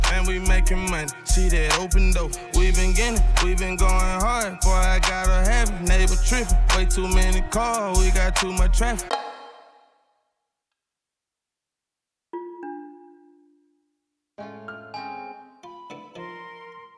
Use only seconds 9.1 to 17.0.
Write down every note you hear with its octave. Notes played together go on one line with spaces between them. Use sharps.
D#5 G#5
F4
D4
A2 G#3 C#4 F4
F6
G#3 C4 C#4 G#5
F4 B5
D3 B3 E4
D#3 F3 A#4 C6